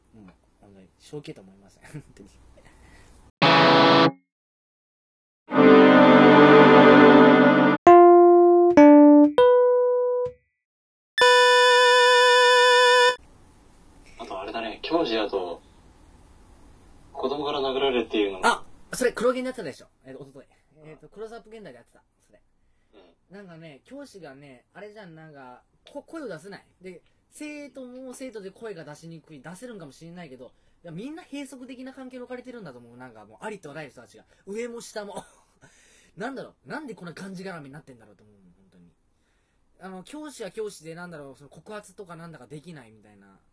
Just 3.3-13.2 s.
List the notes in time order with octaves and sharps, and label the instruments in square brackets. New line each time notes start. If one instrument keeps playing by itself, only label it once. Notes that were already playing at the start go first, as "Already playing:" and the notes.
[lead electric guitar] C#3 E3
[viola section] D3 G3 B3 C4 D4 D#4
[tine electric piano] F4
D4
B4
[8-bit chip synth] B4 A6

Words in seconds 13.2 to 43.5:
あ。あとあれだね、教師だと、子供から殴られるっていうのも、あそれ、黒毛にやってたでしょ。えっ、と、おととい。えっ、と、クローズアップ現代でやってた。それ。うん。なんかね、教師がね、あれじゃん、なんか、こ声を出せない。で、生徒も生徒で声が出しにくい、出せるんかもしれないけど、いやみんな閉塞的な関係に置かれてるんだと思う。なんかもう、ありとあらゆる人たちが。上も下も。なんだろう、なんでこんながんじがらめになってんだろうと思う、本当に。あの、教師は教師で、なんだろう、その告発とかなんだかできないみたいな。